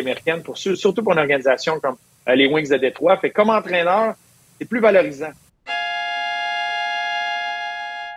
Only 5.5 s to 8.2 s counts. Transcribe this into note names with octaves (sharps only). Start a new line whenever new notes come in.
F5 G#5